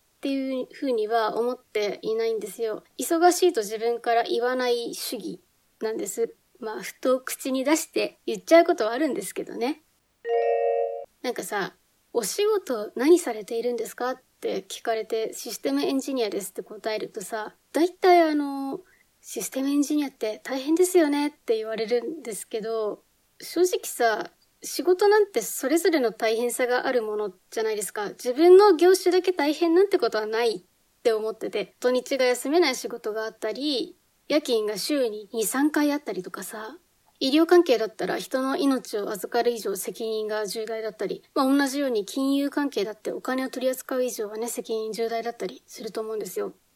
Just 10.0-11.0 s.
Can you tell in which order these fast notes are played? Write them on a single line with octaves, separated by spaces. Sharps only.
A#4 F5 C#5 D5 E5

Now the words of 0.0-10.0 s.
ていう風には思っていないんですよ。忙しいと自分から言わない主義なんです。まあ、ふと口に出して言っちゃうことはあるんですけどね。